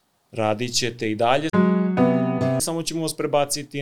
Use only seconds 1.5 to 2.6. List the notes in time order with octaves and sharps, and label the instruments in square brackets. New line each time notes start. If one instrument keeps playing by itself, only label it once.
[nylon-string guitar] F#3 [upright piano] G#3
[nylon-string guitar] C3 [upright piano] B3
[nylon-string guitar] C3